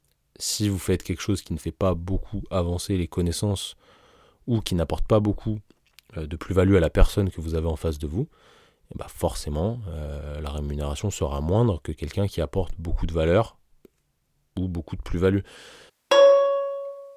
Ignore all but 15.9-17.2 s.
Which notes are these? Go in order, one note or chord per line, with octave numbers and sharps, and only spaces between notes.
C#5